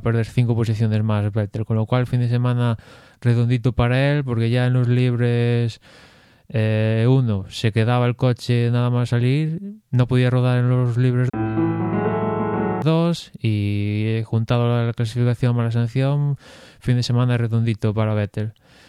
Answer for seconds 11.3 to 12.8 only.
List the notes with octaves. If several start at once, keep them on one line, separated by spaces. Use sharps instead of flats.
A2
E3
F#3
G#3
A3
G#3
G#3
F#3
G#3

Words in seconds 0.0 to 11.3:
a perder cinco posiciones más con lo cual fin de semana redondito para él, porque ya en los libres eh, uno, se quedaba el coche nada más salir, no podía rodar en los libres